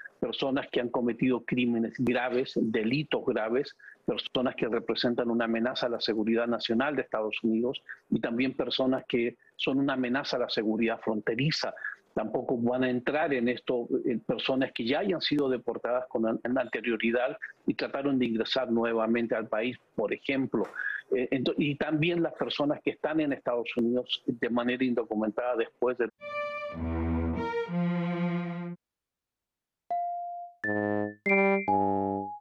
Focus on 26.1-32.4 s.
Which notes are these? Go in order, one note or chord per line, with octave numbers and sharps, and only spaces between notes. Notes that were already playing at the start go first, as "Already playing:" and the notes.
D5
E2
A#4
F3
F5
G#2 A6
G3 C7 D7
G2 G#5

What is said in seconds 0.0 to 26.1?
Personas que han cometido crímenes graves, delitos graves, personas que representan una amenaza a la seguridad nacional de Estados Unidos y también personas que son una amenaza a la seguridad fronteriza. Tampoco van a entrar en esto en personas que ya hayan sido deportadas con anterioridad y trataron de ingresar nuevamente al país, por ejemplo. Eh, y también las personas que están en Estados Unidos de manera indocumentada después del